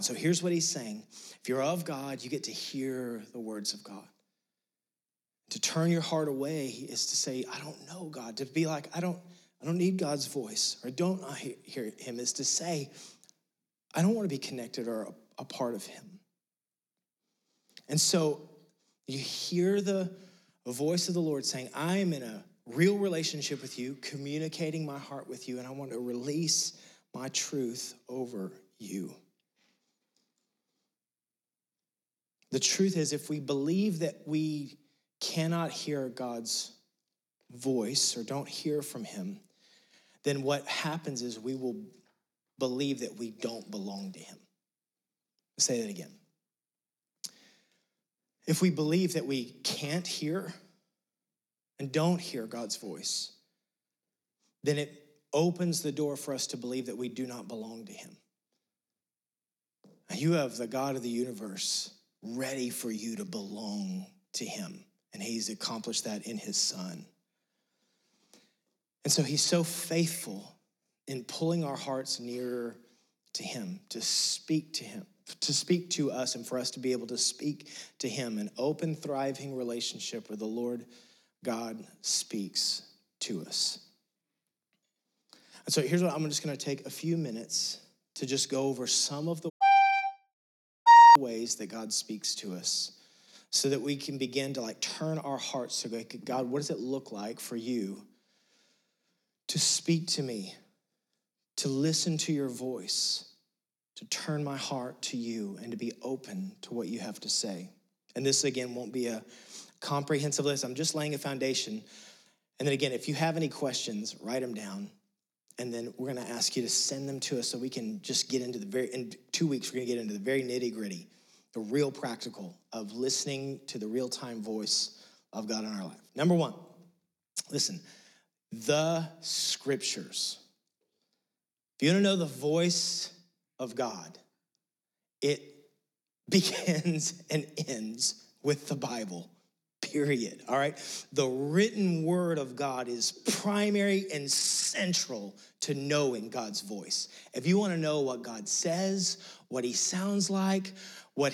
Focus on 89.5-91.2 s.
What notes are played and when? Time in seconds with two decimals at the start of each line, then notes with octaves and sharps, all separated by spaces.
89.61 G5
90.87 A#5